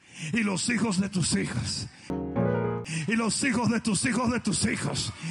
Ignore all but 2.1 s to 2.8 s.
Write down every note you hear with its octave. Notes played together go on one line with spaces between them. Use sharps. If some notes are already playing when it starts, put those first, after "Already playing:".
Already playing: D#2 C#3 F#3
A#2 F3 G#3 C#5
B4
A#4
G#4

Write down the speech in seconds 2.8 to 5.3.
y los hijos de tus hijos de tus hijos